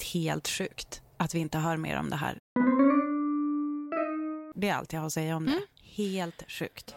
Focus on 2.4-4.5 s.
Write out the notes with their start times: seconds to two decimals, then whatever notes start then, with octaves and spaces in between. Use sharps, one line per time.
2.56 B3
2.67 C4
2.79 C#4
2.90 D4
3.92 E4
3.97 D#4